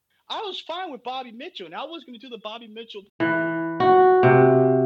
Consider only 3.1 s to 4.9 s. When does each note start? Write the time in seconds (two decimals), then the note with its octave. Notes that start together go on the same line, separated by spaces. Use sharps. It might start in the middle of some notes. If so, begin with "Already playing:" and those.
3.20 E3
3.80 F#4
4.23 C3